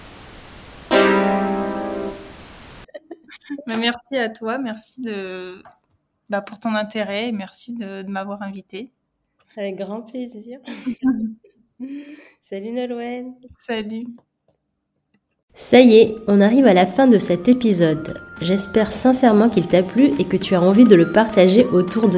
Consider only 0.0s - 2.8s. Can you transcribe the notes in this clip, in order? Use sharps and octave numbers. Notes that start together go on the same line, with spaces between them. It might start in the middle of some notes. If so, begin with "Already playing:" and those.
G3 G#3 C4 D#4 E4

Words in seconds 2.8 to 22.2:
Merci à toi, merci de, bah, pour ton intérêt et merci de, de m'avoir invité. Avec grand plaisir. Salut Nolwenn. Salut. Ça y est, on arrive à la fin de cet épisode. J'espère sincèrement qu'il t'a plu et que tu as envie de le partager autour de